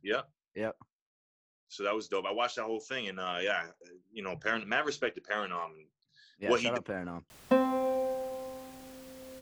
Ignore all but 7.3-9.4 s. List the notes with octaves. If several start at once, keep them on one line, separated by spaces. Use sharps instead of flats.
C4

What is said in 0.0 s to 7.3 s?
Yep. Yep. So that was dope. I watched that whole thing, and uh, yeah, you know, Paran- mad respect to Paranom and Yeah, what he shut did. up, Paranom.